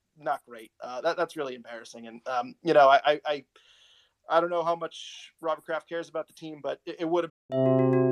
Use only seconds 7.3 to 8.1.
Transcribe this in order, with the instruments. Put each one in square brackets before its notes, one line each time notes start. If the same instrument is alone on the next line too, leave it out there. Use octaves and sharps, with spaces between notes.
[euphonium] C3 [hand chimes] E5
[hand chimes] F#4
F#4
F#4